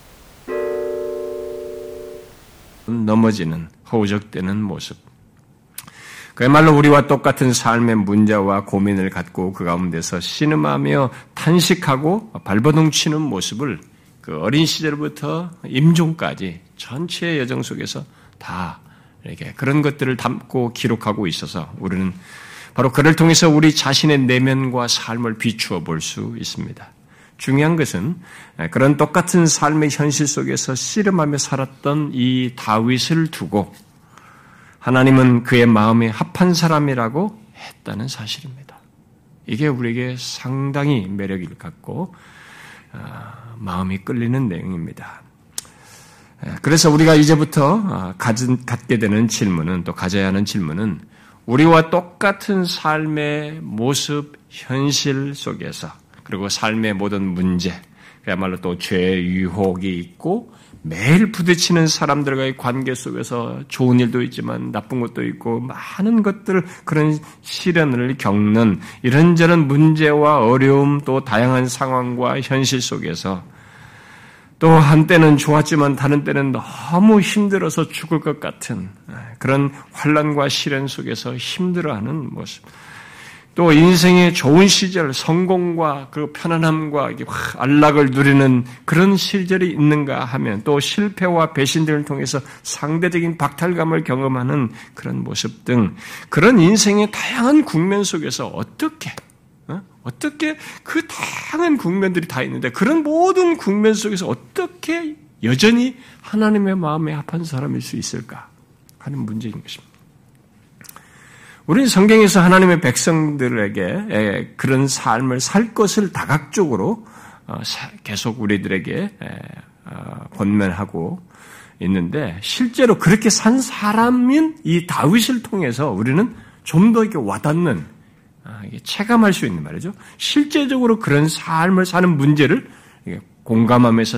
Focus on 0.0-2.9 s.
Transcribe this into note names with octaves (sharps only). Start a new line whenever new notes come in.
C4 F#4 A4 A#4 D5